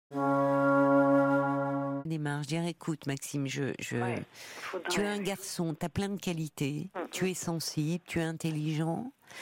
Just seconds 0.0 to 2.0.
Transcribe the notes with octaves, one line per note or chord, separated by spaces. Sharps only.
C#3 C#4